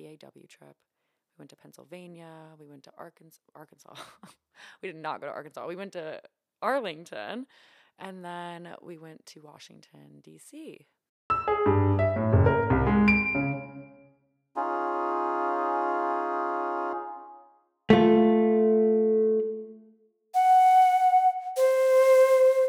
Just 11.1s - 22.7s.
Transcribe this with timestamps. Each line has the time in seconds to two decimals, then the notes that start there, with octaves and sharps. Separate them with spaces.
11.30 E6
11.48 G#4
11.66 G2
11.99 E5
12.16 A2
12.33 F#1
12.46 A#4
12.70 C2
12.87 G#3
13.08 D7
13.35 C#3
14.56 C#4 D#4 F4 G#4
17.90 A3 F4
20.35 F#5
21.57 C5